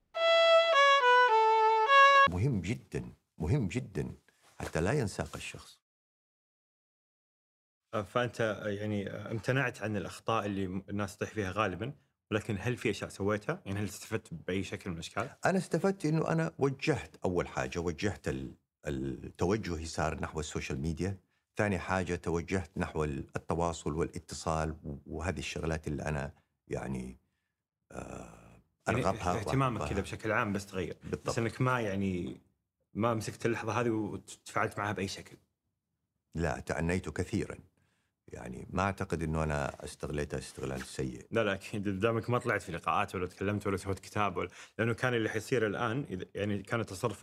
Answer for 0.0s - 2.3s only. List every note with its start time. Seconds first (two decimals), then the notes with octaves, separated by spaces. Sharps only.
0.18 E5
0.75 C#5
1.03 B4
1.31 A4
1.89 C#5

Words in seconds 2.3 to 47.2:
مهم جدا مهم جدا حتى لا ينساق الشخص. فأنت يعني امتنعت عن الأخطاء اللي الناس تطيح فيها غالبا ولكن هل في أشياء سويتها؟ يعني هل استفدت بأي شكل من الأشكال؟ أنا استفدت إنه أنا وجهت أول حاجة وجهت التوجه صار نحو ال social media، ثاني حاجة توجهت نحو التواصل والاتصال وهذه الشغلات اللي أنا يعني آه أرغبها يعني اهتمامك كذا بشكل عام بس تغير. بالضبط. بس إنك ما يعني ما مسكت اللحظة هذه وتفاعلت معها بأي شكل. لا تعنيت كثيرا. يعني ما أعتقد إنه أنا استغليتها استغلال سيء. لا لا أكيد. دامك ما طلعت في لقاءات ولا تكلمت ولا سويت كتاب ولا لأنه كان اللي حيصير الآن يعني كان التصرف